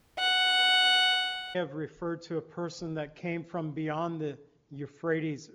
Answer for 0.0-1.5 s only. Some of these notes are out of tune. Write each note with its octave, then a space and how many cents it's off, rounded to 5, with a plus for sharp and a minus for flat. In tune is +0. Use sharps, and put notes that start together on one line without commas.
F#5 +0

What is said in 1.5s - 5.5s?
have referred to a person that came from beyond the Euphrates